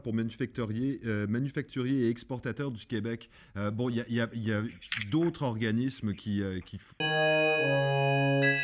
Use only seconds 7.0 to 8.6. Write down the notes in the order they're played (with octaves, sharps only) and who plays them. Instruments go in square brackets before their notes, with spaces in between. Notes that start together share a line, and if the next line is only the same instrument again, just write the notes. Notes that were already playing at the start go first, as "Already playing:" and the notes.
Already playing: [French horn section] D#3 [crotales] G#6 D#7 F#7
[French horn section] C#3
[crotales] G#6 B6 E7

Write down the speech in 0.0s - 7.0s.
pour manufacturier, euh, manufacturier et exportateurs du Québec. bon, il y a, d'autres organismes qui,